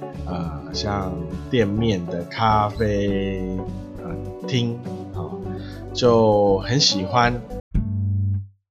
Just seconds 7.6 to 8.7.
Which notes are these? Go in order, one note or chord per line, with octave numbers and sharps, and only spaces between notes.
G2 A3